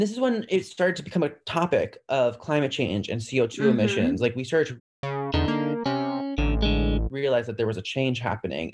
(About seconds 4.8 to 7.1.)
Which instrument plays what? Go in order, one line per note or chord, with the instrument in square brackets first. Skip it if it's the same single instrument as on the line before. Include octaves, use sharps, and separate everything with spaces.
[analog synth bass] C#3
[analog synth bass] E2 [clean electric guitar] D3 D#4
[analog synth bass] A#3
[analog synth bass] C3 [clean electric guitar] C#4
[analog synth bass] A1 [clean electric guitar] D3
[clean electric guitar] D3 G#3